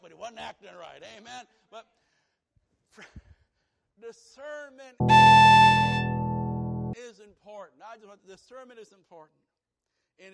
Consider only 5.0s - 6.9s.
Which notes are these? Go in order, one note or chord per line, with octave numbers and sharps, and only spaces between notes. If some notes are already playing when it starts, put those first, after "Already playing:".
Already playing: E1 E2 B2
A5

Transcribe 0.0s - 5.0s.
but he wasn't acting right. Amen. But discernment